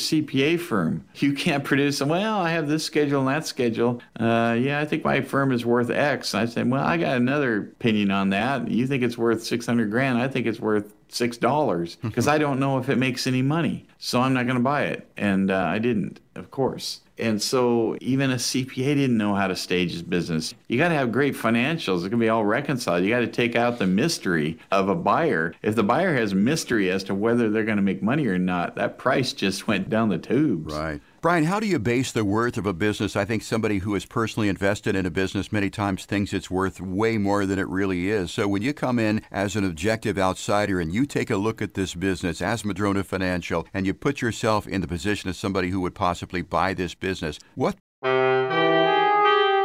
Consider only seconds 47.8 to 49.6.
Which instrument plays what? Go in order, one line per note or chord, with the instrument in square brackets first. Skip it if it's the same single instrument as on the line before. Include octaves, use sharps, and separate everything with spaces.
[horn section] C3
[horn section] D#3 G4 [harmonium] E3
[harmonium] G#4
[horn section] G4